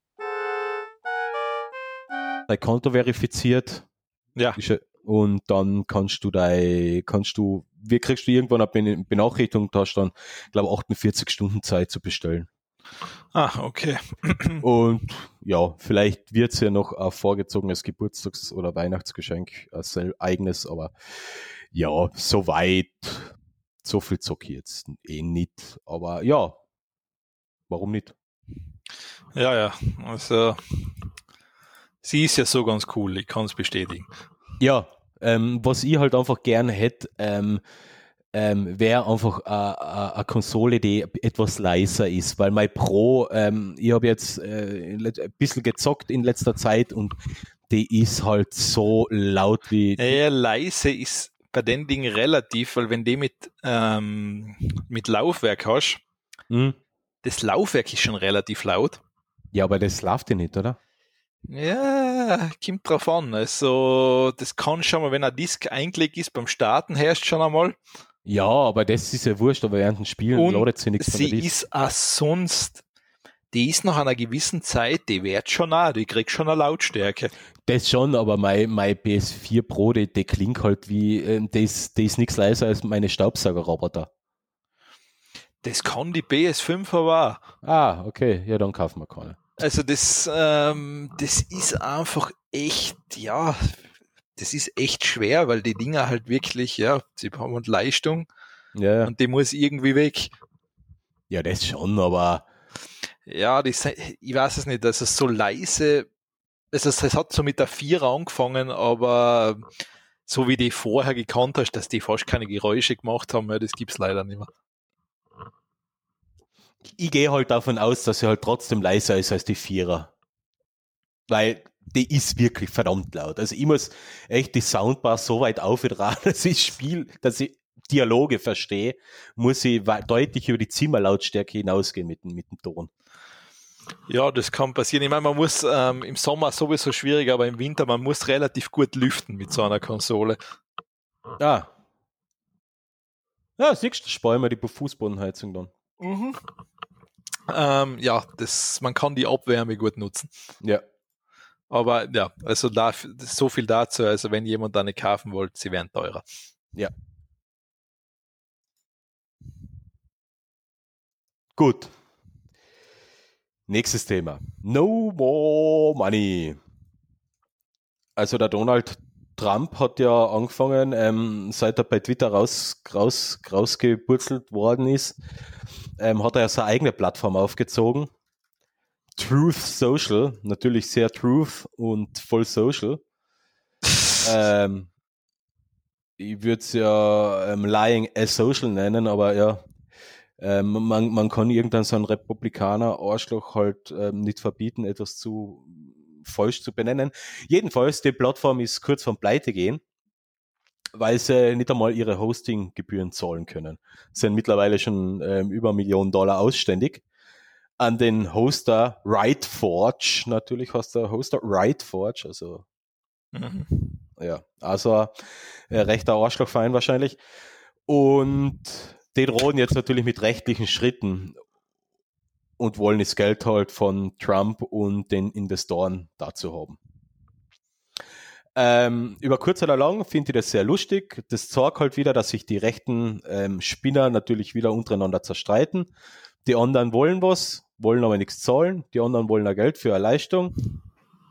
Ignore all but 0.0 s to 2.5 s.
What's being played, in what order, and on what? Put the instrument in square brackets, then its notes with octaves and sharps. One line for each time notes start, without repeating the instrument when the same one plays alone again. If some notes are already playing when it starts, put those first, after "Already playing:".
[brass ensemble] G#4 C5 F#5 [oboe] A4
[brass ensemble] A#4 G#5 [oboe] F#5
[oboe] D5
C5
[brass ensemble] C#4 D#5 G5 [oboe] F#5